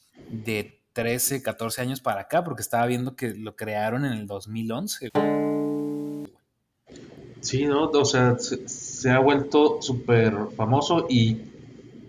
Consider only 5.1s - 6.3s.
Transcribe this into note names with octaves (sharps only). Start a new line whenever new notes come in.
D3 G#3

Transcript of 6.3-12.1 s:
güey. Sí, ¿no? O sea, se, ha vuelto súper famoso y,